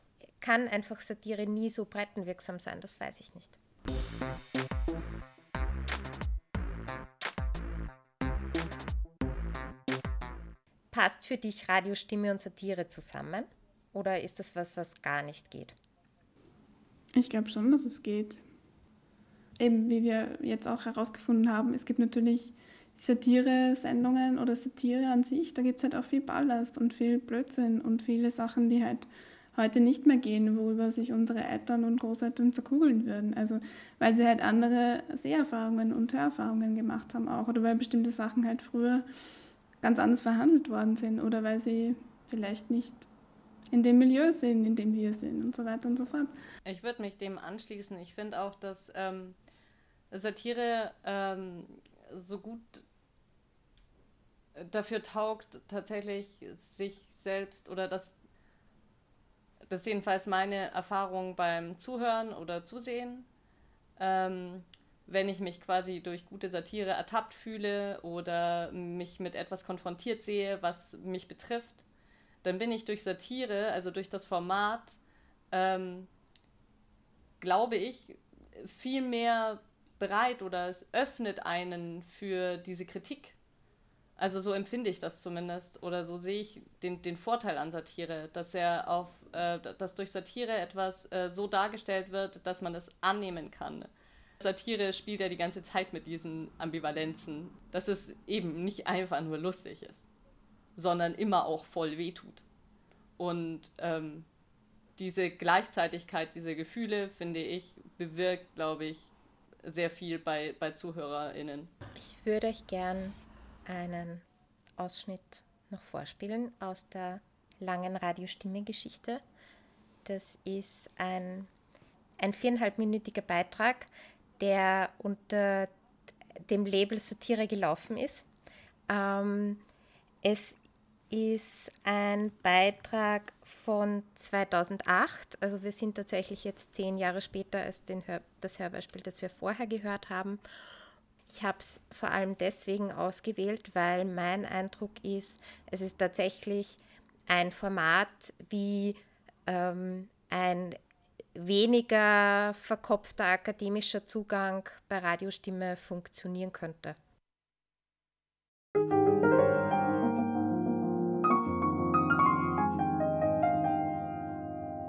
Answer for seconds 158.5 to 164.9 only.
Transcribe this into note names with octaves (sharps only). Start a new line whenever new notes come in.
D#3 G#4
G#2 G4
G3 G#4
D#3 A#4
C5
G#2 C#5
G3
G3 G5
G#2
A#3
A#3
G#2
F3
A#3
F3
F3
F3
D#6
A#3 C#6
F2
D#3 C#6
F2
D#3 D#6
F2 F6
C#6
D#3 C6
F2
G#3 G#5
D#3 G5
D#3
D#5
D#3
G#2 D#5
D#3
F5
D#3
G5
D#3